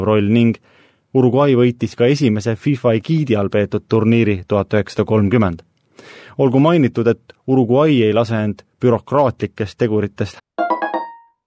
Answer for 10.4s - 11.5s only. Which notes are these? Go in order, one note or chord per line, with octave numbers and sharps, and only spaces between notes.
F5
B5
G#5
A#5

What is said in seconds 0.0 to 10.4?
roll ning Uruguay võitis ka esimese FIFA egiidi all peetud turniiri tuhat üheksasada kolmkümmend. olgu mainitud, et Uruguay ei lase end bürokraatlikest teguritest